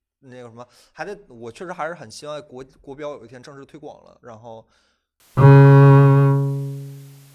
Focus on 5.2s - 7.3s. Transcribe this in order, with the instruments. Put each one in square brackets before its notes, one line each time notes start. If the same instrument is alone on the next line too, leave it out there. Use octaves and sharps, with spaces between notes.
[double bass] C#3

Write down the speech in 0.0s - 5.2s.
那个什么，还得我确实还是很希望国国标有一天正式推广了，然后